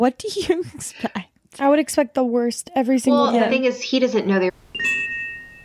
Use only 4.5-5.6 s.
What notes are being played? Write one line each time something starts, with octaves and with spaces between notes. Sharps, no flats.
A#6 E7 F7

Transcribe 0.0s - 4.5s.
what do you expect? I would expect the worst every single Well, the thing is, he doesn't know they